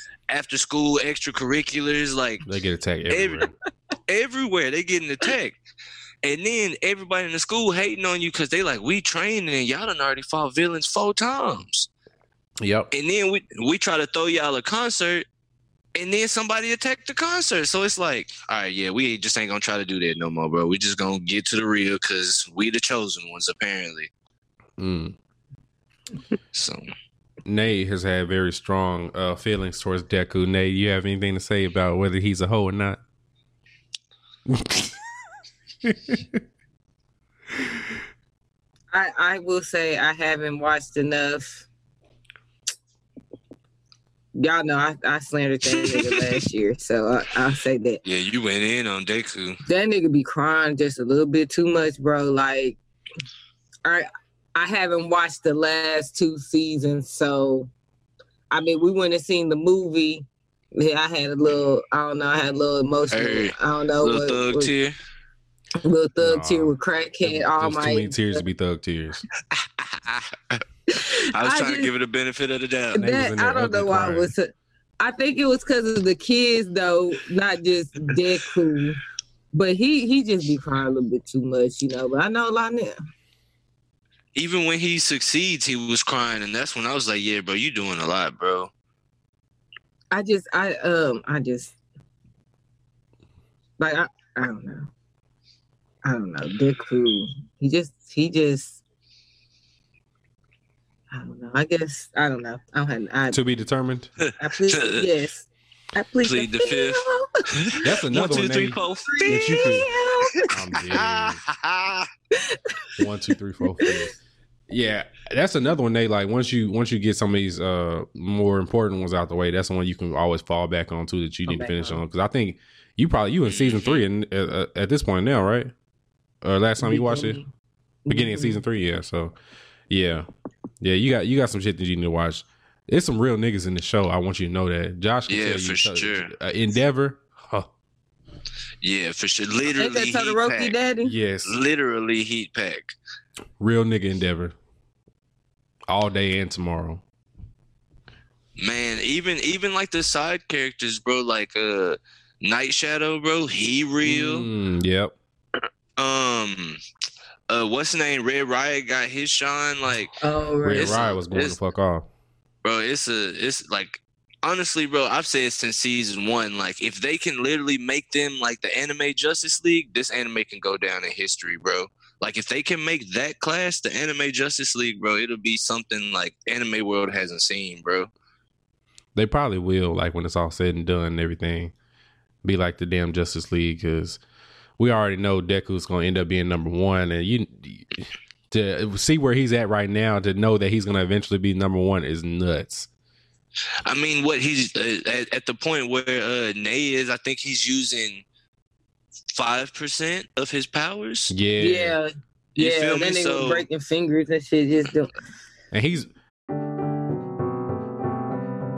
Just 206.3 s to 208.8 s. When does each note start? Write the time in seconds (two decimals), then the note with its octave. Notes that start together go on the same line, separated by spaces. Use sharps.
206.49 D3 A3 D4 G4
206.78 D3 A3 D4 G4
207.09 B2 F#3 C4
207.39 B2 F#3 C4
207.69 B2 A3 C4 G4
207.99 B2 A3 C4 G4
208.30 C3 G3 B3
208.60 C3 G3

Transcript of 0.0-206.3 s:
after school extracurriculars. Like They get attacked Every- everywhere. everywhere they getting attacked. And then everybody in the school hating on you because they like we training and y'all done already fought villains four times. yep. And then we we try to throw y'all a concert, and then somebody attacked the concert. So it's like, all right, yeah, we just ain't gonna try to do that no more, bro. We just gonna get to the real because we the chosen ones apparently. Mm. So Nate has had very strong uh, feelings towards Deku. Nate, you have anything to say about whether he's a hoe or not? I, I will say I haven't watched enough. Y'all know I, I slandered that nigga last year, so I, I'll say that. yeah, you went in on Deku. That nigga be crying just a little bit too much, bro. Like, I I haven't watched the last two seasons, so I mean, we went and seen the movie. Yeah, I had a little, I don't know, I had a little emotional. Hey, I don't know, Little what- thug what- tear. Little thug Nah. tear with crackhead. All There's my too many tears to be thug tears. I was I trying to give it a benefit of the doubt. That I don't know why crying. it was. I think it was because of the kids, though, not just Deku. But he he just be crying a little bit too much, you know. But I know a lot now. even when he succeeds, he was crying, and that's when I was like, "Yeah, bro, you doing a lot, bro." I just I um I just like I I don't know. I don't know. Deku. He just he just I don't know. I guess I don't know. I don't have I, to be determined. I plead yes. I plead, Plead the fifth. That's another One, two, one, three, Nate. four, That you I'm. One, two, three, four, five. Yeah, that's another one. They like once you once you get some of these uh more important ones out the way. That's the one you can always fall back on too that you Fall need to finish on. on because I think you probably you in season three and uh, uh, at this point now, right? Or last time you watched it, beginning of season three. Yeah, so yeah, yeah, you got you got some shit that you need to watch. There's some real niggas in the show. I want you to know that. Josh, can Yeah, tell you, for sure. Uh, Endeavor, huh, Yeah, for sure. Ain't Literally, that heat Todoroki pack. daddy? yes, Literally, heat pack. real nigga Endeavor, all day and tomorrow. Man, even even like the side characters, bro. Like uh, Night Shadow, bro. He real. Mm, yep. Um, uh, what's the name? Red Riot got his shine. Like, Red Oh right. It's- Riot was going to fuck off. bro, it's a it's like honestly, bro. I've said since season one, like if they can literally make them like the anime Justice League, this anime can go down in history, bro. Like if they can make that class the anime Justice League, bro, it'll be something like anime world hasn't seen, bro. They probably will, like when it's all said and done and everything, be like the damn Justice League because we already know Deku's going to end up being number one, and you to see where he's at right now to know that he's going to eventually be number one is nuts. I mean, what he's uh, at, at the point where uh, Nay is, I think he's using five percent of his powers. Yeah, Yeah. You Yeah, feel that me? nigga So- was breaking fingers and shit. Just do- and he's